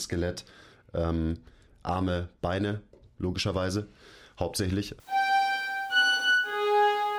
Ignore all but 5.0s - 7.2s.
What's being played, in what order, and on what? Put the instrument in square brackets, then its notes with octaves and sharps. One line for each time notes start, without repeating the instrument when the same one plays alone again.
[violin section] G5
F#6
G#4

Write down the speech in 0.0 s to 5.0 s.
Skelett, ähm, Arme, Beine, logischerweise, hauptsächlich.